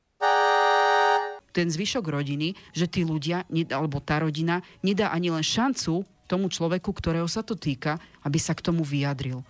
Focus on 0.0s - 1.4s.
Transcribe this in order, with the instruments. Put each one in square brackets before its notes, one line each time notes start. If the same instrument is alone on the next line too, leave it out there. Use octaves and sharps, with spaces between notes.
[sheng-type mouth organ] G#4 D5 F#5 G5 A#5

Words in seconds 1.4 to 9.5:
ten zvyšok rodiny, že tí ľudia, alebo tá rodina, nedá ani len šancu tomu človeku, ktorého sa to týka, aby sa k tomu vyjadril.